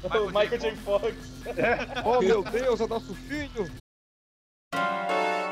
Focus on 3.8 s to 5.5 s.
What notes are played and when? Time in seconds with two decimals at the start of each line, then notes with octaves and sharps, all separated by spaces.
4.73 F#3 G3 C#4 F4 C5 F5
5.09 D#4 F#4 A4 C#5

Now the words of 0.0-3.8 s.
O Michael J. Fox. Oh meu Deus, é nosso filho!